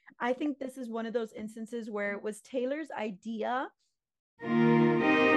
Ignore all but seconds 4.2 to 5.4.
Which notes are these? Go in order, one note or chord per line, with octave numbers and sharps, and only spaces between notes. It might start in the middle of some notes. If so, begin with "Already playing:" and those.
D#3 A#3 F4 A#4
C4 D#4 G4 A#4 D#5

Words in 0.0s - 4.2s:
I think this is one of those instances where it was Taylor's idea